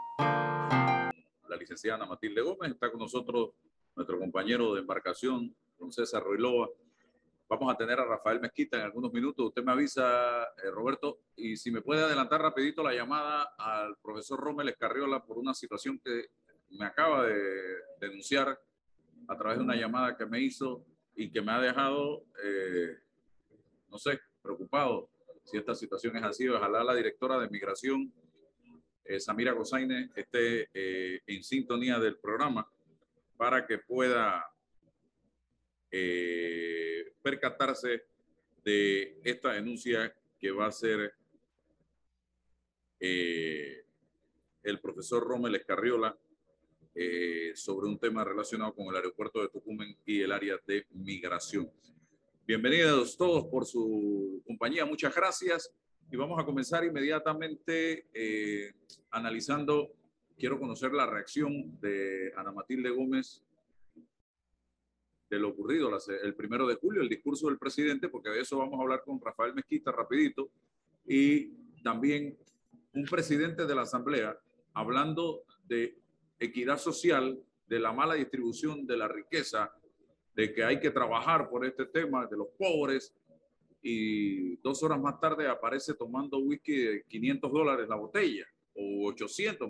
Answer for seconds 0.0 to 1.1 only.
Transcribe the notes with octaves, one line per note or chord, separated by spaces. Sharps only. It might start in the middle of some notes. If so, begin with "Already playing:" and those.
Already playing: A#5
D3 F3 A#3
C3 F3 A#3
G5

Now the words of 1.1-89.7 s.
la licenciada Ana Matilde Gómez. Está con nosotros nuestro compañero de embarcación, don César. Vamos a tener a Rafael Mezquita en algunos minutos. Usted me avisa, eh, Roberto, y si me puede adelantar rapidito la llamada al profesor Rommel Escarriola por una situación que me acaba de denunciar a través de una llamada que me hizo y que me ha dejado... Eh, no sé, preocupado si esta situación es así. Ojalá la directora de migración, eh, Samira Gozaine, esté eh, en sintonía del programa para que pueda eh, percatarse de esta denuncia que va a hacer el profesor Rommel Escarriola sobre un tema relacionado con el aeropuerto de Tucumán y el área de migración. Bienvenidos todos por su compañía, muchas gracias. Y vamos a comenzar inmediatamente eh, analizando, quiero conocer la reacción de Ana Matilde Gómez de lo ocurrido el primero de julio, el discurso del presidente, porque de eso vamos a hablar con Rafael Mezquita rapidito, y también un presidente de la Asamblea hablando de equidad social, de la mala distribución de la riqueza de que hay que trabajar por este tema de los pobres y dos horas más tarde aparece tomando whisky de 500 dólares la botella o 800